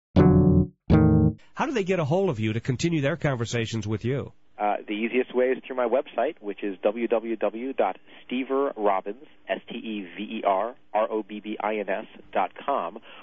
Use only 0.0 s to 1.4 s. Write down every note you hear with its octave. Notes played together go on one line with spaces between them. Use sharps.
E1 F2 D3 F#3
E2 A2 D#3